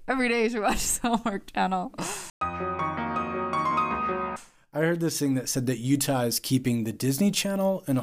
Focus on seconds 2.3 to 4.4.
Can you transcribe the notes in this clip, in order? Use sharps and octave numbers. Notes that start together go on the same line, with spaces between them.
F2 D#6
F#3
D#3 C#6
A#3
F2 D#6
F#3
D#3 C#6
C6
A#3
D#6
C#2
F#3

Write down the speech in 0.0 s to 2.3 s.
Every day she watches the Hallmark Channel.